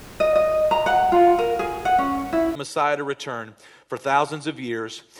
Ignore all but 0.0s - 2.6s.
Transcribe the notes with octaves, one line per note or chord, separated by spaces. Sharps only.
D#5
D#5
A#5
F#5
F4
A#4
G#4
F#5
C#4
E4